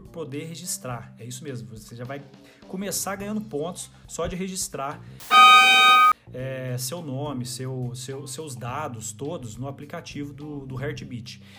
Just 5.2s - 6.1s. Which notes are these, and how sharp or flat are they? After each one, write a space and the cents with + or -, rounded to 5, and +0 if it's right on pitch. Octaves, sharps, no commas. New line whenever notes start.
G5 -35 D#6 +0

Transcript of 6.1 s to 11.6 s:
é, seu nome, seu, seu, seus dados todos no aplicativo do, do Heartbeat.